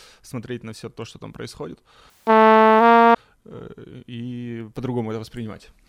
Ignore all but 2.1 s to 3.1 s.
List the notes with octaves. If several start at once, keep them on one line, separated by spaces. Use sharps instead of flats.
A3
A#3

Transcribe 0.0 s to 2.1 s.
смотреть на все то, что там происходит,